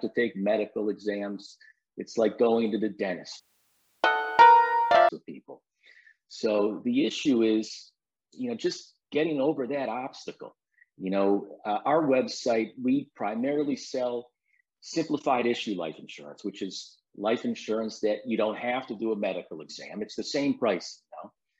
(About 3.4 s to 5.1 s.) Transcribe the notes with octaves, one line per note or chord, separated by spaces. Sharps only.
A4 D#5 F#5
A#4 B4 A#5
F3 D5 E5 F5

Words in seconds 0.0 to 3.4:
to take medical exams. It's like going to the dentist